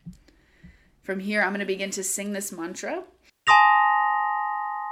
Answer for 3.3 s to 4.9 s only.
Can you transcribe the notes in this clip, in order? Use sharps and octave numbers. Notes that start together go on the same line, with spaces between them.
G#5 A5 C6 D#6 A#6 F7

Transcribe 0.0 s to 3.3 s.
From here, I'm going to begin to sing this mantra.